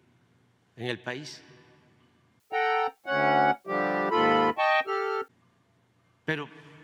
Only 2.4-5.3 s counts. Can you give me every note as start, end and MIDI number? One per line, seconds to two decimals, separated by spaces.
2.53 2.87 69
2.53 2.87 78
2.53 2.87 79
2.53 2.87 82
3.06 3.51 38
3.06 3.51 61
3.06 3.51 78
3.67 4.09 50
3.67 4.09 53
3.67 4.09 55
3.67 4.09 67
4.11 4.50 39
4.11 4.50 44
4.11 4.50 65
4.11 4.50 69
4.11 4.50 83
4.58 4.80 75
4.58 4.80 79
4.58 4.80 81
4.58 4.80 85
4.87 5.21 67
4.87 5.21 69
4.87 5.21 89